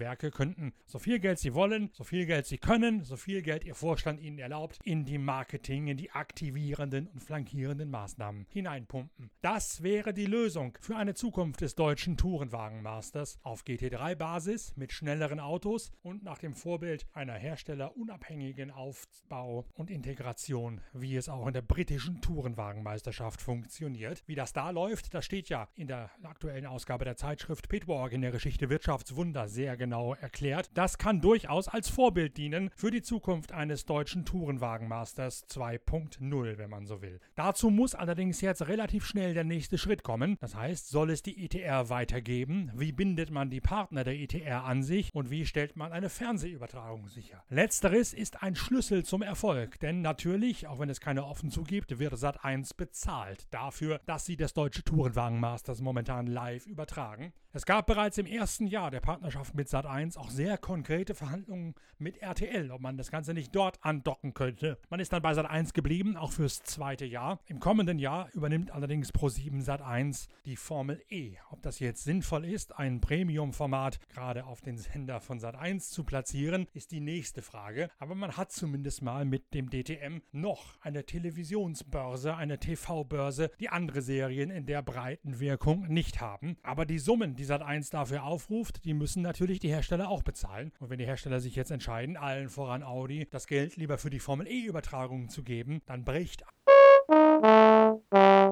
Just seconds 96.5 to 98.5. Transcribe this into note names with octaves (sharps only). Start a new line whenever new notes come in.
C#5
D#4
A3
G3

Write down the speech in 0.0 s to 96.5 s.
Werke könnten so viel Geld sie wollen, so viel Geld sie können, so viel Geld ihr Vorstand ihnen erlaubt, in die Marketing, in die aktivierenden und flankierenden Maßnahmen hineinpumpen. Das wäre die Lösung für eine Zukunft des deutschen Tourenwagenmarktes. Masters auf GT3-Basis mit schnelleren Autos und nach dem Vorbild einer herstellerunabhängigen Aufbau und Integration, wie es auch in der britischen Tourenwagenmeisterschaft funktioniert. Wie das da läuft, das steht ja in der aktuellen Ausgabe der Zeitschrift Pitwalk in der Geschichte Wirtschaftswunder sehr genau erklärt. Das kann durchaus als Vorbild dienen für die Zukunft eines deutschen Tourenwagenmasters 2.0, wenn man so will. Dazu muss allerdings jetzt relativ schnell der nächste Schritt kommen. Das heißt, soll es die ETR weitergeben? Wie wie bindet man die Partner der ETR an sich und wie stellt man eine Fernsehübertragung sicher. Letzteres ist ein Schlüssel zum Erfolg, denn natürlich, auch wenn es keine offen zugibt, wird Sat1 bezahlt dafür, dass sie das deutsche Tourenwagenmasters momentan live übertragen. Es gab bereits im ersten Jahr der Partnerschaft mit Sat1 auch sehr konkrete Verhandlungen mit RTL, ob man das Ganze nicht dort andocken könnte. Man ist dann bei Sat1 geblieben, auch fürs zweite Jahr. Im kommenden Jahr übernimmt allerdings Pro7 Sat1 die Formel E. Ob das jetzt sinnvoll ist, ein Premium-Format gerade auf den Sender von Sat1 zu platzieren, ist die nächste Frage. Aber man hat zumindest mal mit dem DTM noch eine Televisionsbörse, eine TV-Börse, die andere Serien in der breiten Wirkung nicht haben. Aber die Summen, die Sat1 dafür aufruft, die müssen natürlich die Hersteller auch bezahlen. Und wenn die Hersteller sich jetzt entscheiden, allen voran Audi, das Geld lieber für die Formel E-Übertragung zu geben, dann bricht